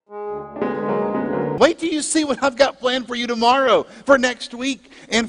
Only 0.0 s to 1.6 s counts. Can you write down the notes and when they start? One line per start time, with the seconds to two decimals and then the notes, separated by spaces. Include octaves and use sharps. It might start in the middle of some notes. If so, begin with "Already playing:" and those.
0.09 G#3
0.27 D2
0.44 D2
0.56 D4
0.62 D3 G#3 B3
0.80 G#3
0.88 F#3 A#3
0.97 D2
1.15 D2 G#3 B3
1.32 D3 F#3 A#3